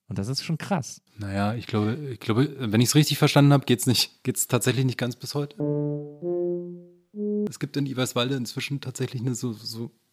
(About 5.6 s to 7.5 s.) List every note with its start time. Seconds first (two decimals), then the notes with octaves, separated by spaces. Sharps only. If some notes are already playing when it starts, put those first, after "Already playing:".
Already playing: D3
6.23 F3
7.15 G#3